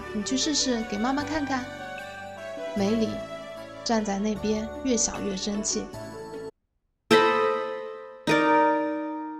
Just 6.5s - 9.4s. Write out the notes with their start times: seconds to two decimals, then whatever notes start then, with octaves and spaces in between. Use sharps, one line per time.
7.11 A4 C5 D#5 B5
8.27 D#4 A#4 D5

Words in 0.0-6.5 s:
你去试试，给妈妈看看。没理，站在那边越想越生气。